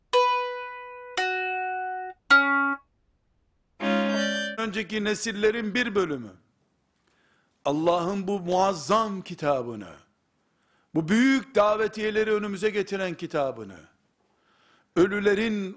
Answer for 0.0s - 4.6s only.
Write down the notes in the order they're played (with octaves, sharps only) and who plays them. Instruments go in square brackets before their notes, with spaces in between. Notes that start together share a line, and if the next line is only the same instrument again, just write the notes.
[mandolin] B4
F#4
C#4
[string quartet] G#3 C#4 D#4 F4
D5 G6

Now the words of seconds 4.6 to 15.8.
önceki nesillerin bir bölümü, Allah'ın bu muazzam kitabını, bu büyük davetiyeleri önümüze getiren kitabını, ölülerin